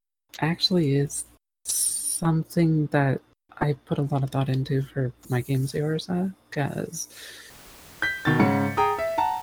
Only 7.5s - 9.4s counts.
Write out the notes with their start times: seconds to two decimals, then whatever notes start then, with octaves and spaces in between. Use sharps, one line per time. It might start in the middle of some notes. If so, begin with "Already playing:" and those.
8.02 G6 B6
8.25 B2 D#3 A6
8.40 G#2 C#3 F#5 C#7
8.77 G#4 G5 A#5 D#6
8.98 E5
9.18 F#5 A5 A#5